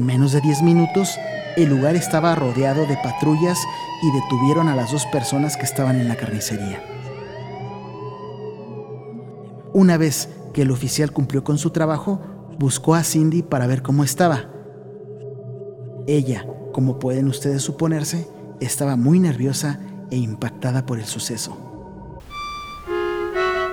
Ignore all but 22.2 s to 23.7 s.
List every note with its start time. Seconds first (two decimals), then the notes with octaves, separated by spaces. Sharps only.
22.32 D6
22.84 F4 G#4
23.33 F#4 E5